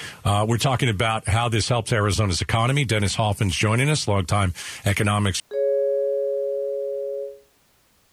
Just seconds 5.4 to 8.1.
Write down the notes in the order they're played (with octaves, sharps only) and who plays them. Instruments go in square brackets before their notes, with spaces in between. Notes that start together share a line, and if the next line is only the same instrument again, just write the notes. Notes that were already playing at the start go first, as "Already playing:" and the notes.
[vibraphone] G#4 C#5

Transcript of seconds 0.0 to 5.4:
Uh, we're talking about how this helps Arizona's economy. Dennis Hoffman's joining us, longtime economics